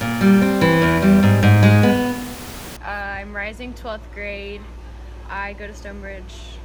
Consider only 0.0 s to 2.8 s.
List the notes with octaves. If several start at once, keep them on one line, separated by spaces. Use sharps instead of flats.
A#2
G3
C4
E3
E2
G3
G#2
G#2
G#3
B3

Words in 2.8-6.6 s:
Uh, I'm rising 12th grade. I go to Stonebridge.